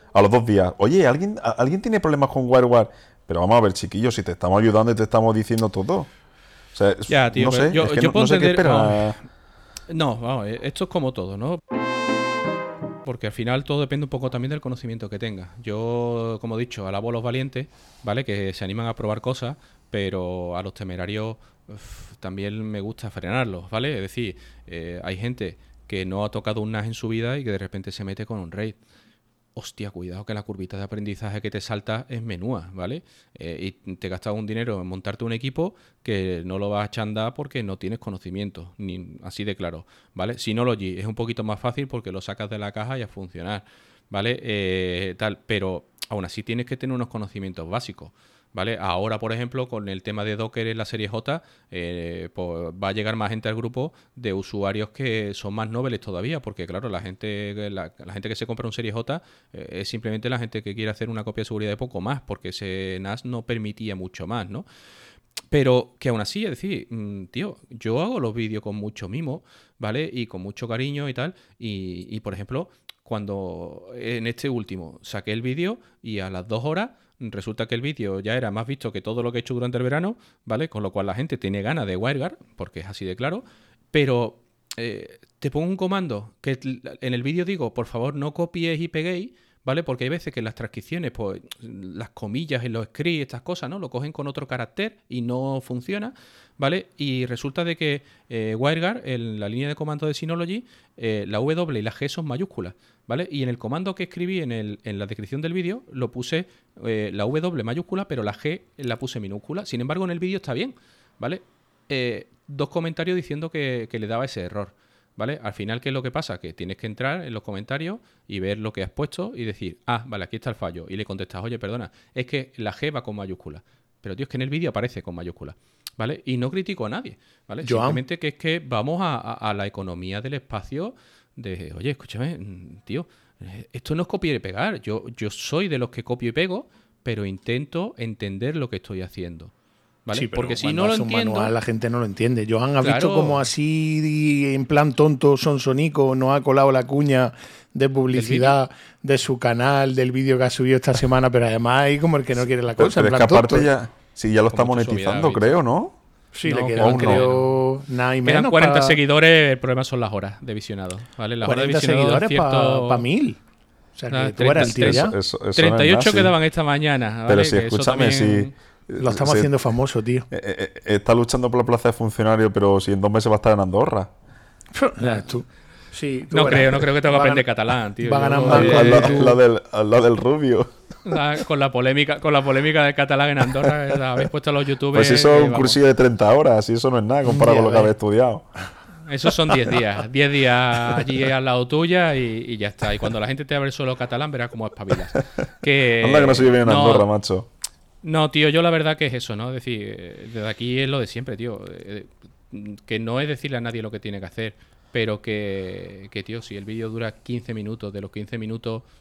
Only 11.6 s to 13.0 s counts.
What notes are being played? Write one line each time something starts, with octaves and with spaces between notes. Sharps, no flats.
B2 A3 C4 E4 C5
B2 A3 C4 E4
E3 G3 D#4
E3 G3 D#4